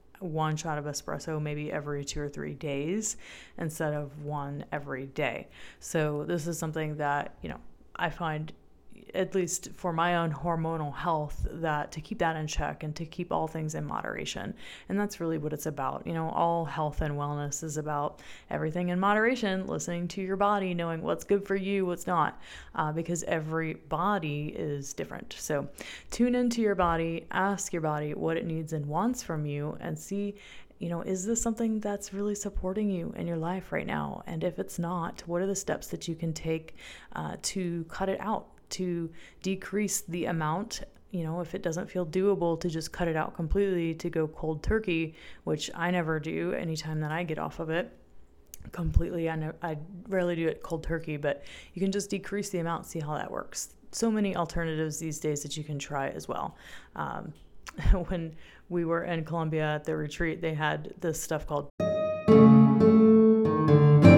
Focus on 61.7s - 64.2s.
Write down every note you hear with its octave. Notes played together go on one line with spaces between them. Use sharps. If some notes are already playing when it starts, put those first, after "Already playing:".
D#5
C#3 A3
A3
D#3
D3
F#2 A2 C4 D4 G4 G5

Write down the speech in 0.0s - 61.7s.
one shot of espresso maybe every two or three days instead of one every day. So, this is something that, you know, I find at least for my own hormonal health that to keep that in check and to keep all things in moderation and that's really what it's about you know all health and wellness is about everything in moderation listening to your body knowing what's good for you what's not uh, because every body is different so tune into your body ask your body what it needs and wants from you and see you know, is this something that's really supporting you in your life right now? And if it's not, what are the steps that you can take uh, to cut it out? To decrease the amount you know, if it doesn't feel doable to just cut it out completely to go cold turkey, which I never do anytime that I get off of it completely. I know I rarely do it cold turkey, but you can just decrease the amount, see how that works. So many alternatives these days that you can try as well. Um, when we were in Colombia at the retreat, they had this stuff called